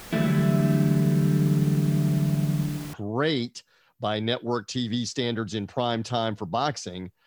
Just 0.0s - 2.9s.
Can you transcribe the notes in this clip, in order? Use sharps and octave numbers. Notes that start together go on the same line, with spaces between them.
D3 E3 F#3 G3 A3 E4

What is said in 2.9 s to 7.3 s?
great by network TV standards in prime time for boxing